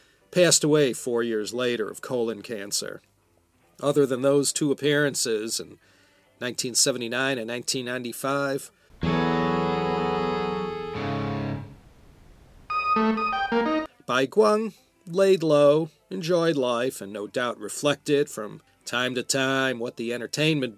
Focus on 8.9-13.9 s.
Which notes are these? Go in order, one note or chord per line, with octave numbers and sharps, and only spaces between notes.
E2 F#3 B3 G#4 A4
G#2 C#3
D#6
A3
D#6
G5
A#3
D#4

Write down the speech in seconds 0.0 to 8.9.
passed away four years later of colon cancer. Other than those two appearances in 1979 and 1995,